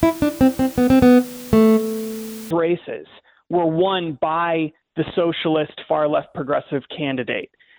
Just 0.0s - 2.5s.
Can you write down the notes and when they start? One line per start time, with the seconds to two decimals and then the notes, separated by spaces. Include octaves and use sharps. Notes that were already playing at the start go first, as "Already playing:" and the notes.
0.03 E4
0.22 D4
0.41 C4
0.59 C4
0.78 B3
0.90 C4
1.02 B3
1.53 A3